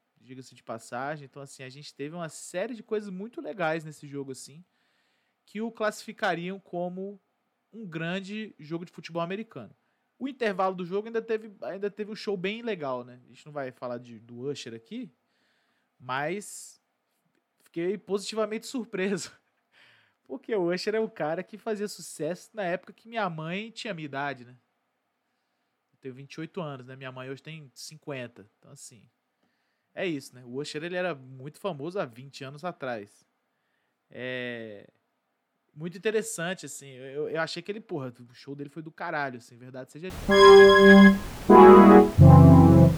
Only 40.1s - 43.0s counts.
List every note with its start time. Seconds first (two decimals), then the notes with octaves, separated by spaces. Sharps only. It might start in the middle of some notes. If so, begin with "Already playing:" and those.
40.28 G3 C6 G#6
41.48 G3 G#3 A#3 E4 F#4 G#4
42.18 F#2 C#3 E3 C4